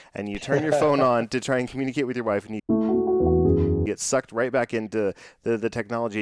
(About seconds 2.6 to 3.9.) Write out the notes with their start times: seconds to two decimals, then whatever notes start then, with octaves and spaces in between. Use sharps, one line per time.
2.69 A3 E4
2.89 F#4
2.94 A3
3.07 F#4
3.20 E2
3.26 F#4
3.44 F#2 G#4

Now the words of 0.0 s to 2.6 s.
and you turn your phone on to try and communicate with your wife, and you